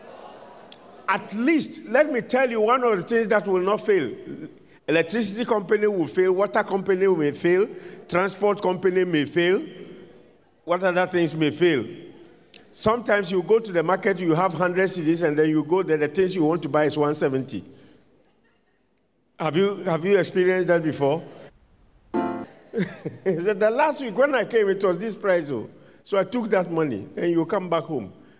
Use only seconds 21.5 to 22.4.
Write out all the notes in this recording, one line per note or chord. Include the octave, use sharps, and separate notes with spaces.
A2 A3 C4 F4